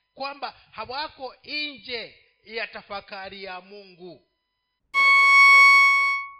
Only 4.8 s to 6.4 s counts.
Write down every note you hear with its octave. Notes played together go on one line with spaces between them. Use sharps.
C#6